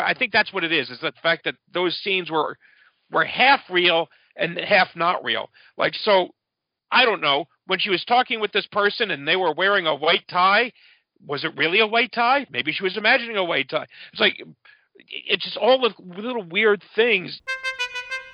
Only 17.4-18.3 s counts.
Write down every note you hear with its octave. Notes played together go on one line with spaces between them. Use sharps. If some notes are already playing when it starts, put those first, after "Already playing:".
C5
C5
B4
B4
C5